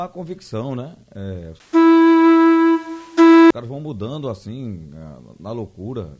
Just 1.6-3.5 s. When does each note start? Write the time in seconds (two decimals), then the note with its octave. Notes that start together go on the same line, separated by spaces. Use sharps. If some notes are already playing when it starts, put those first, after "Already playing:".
1.73 E4
3.18 E4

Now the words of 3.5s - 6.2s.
caras vão mudando assim, na loucura,